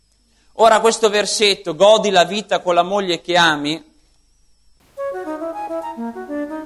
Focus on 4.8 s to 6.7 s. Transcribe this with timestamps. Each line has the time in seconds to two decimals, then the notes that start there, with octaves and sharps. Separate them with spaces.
4.97 C#5
5.13 F#4
5.25 D#4
5.40 E4
5.54 G#5
5.69 E4
5.83 A#5
5.96 A#3
6.15 F#4
6.28 D4
6.49 D#4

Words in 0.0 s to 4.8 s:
Ora questo versetto, godi la vita con la moglie che ami,